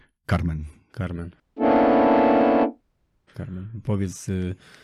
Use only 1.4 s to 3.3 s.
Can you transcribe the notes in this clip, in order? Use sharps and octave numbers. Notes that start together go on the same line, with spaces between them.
A#3 B3 C#4 D4 E4 A4